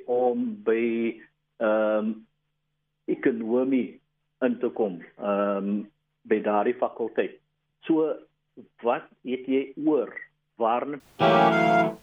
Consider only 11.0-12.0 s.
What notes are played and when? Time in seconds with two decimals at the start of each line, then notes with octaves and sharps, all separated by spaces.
11.21 E3 F#3 A3 A#3 C#4 G4
11.51 F5